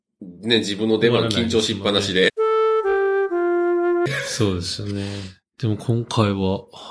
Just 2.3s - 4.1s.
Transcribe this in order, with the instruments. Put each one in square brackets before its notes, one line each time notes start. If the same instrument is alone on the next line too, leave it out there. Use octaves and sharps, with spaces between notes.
[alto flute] A4
G4
F4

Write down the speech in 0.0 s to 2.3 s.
ね、自分の出番緊張しっぱなしで。